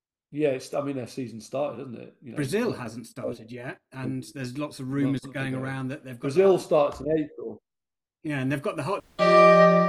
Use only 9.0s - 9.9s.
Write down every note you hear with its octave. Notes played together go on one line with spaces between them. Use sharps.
F3 G4 D5 D#5